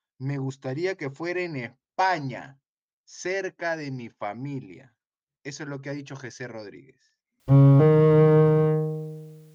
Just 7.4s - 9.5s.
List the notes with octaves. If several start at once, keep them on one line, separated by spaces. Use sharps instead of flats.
C#3
D#3